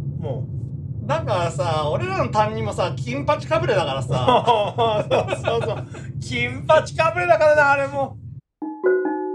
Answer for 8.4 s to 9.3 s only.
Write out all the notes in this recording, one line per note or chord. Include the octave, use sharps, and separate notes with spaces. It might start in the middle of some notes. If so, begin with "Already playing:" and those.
D#4
F#4 C5
D#4